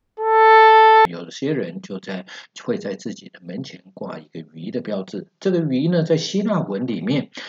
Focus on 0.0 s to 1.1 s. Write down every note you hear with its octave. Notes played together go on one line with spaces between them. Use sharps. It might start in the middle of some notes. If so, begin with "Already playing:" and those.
A4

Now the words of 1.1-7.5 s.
有些人就在会在自己的门前挂一个鱼的标志。这个鱼呢，在希腊文里面